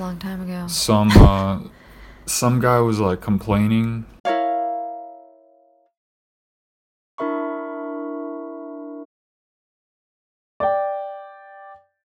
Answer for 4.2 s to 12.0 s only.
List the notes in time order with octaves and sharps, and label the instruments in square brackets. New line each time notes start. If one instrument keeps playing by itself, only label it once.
[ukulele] E4 A#4 C#5 F5
[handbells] D4 E4 A#4 E5 B5 C#6
[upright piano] D5 G5